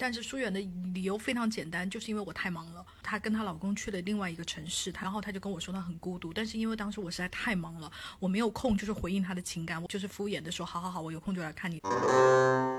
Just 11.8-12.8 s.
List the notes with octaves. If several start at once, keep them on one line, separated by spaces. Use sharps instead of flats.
G2
B2
G2
A2
C3